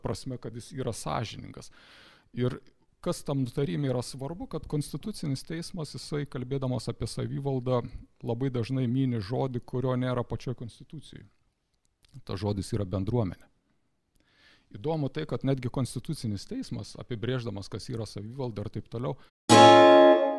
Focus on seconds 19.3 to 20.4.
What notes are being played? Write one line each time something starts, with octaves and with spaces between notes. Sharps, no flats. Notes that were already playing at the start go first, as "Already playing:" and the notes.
C#4 E4 F4 A4 C#5 D#5